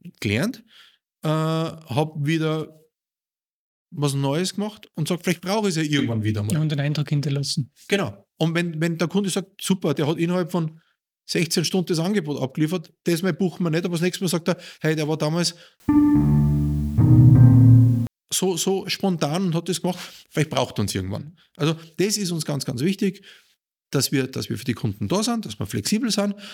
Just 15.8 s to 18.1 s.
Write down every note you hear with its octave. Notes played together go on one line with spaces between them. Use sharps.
D4
D2
D1 B2 D#3
A#2 C4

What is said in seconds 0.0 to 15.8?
gelernt, äh, habe wieder was Neues gemacht und sage, vielleicht brauche ich es ja irgendwann wieder mal. Ja, und den Eindruck hinterlassen. Genau. Und wenn, wenn der Kunde sagt, super, der hat innerhalb von 16 Stunden das Angebot abgeliefert, das mal buchen wir nicht, aber das nächste Mal sagt er, hey, der war damals